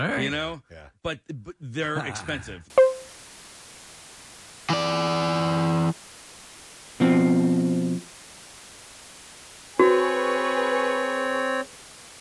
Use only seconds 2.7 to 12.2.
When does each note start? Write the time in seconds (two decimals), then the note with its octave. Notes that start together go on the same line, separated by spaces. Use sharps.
2.78 C5
4.70 E3 D5
7.00 B2 F3 C4
9.80 C4 F#4 G#4 B4 C#5 C#6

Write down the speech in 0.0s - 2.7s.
All right. You know, Yeah. But, but they're expensive.